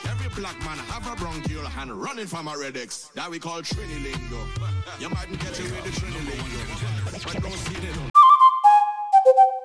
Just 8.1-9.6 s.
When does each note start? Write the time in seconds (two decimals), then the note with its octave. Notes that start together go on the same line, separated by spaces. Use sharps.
8.15 D6
8.23 C6
8.30 D6
8.40 C6
8.64 G#5
9.13 G5
9.25 C5
9.37 G5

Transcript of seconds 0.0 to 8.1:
Every black man have a bronchial and running from a Redex. That we call Trini lingo. You mightn't catch it with the Trini lingo. But don't see it, on.